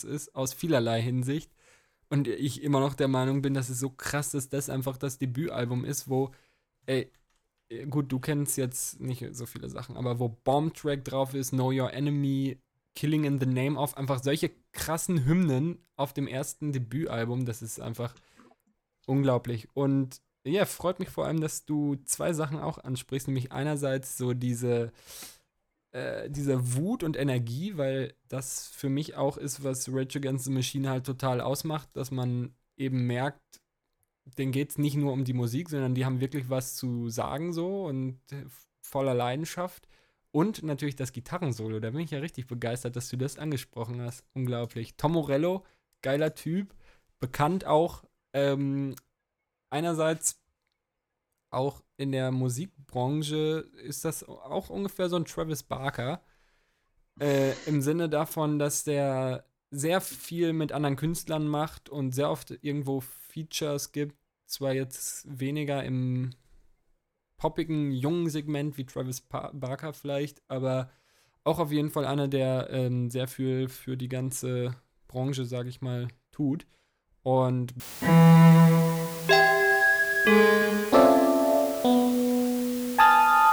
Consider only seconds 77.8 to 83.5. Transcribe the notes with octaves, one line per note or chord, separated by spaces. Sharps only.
E3
G4 E5 G5 G#6
G#3 A4
C4 C#4 F4 A4 D5 E5
B3
G#5 A5 D#6 F6 A6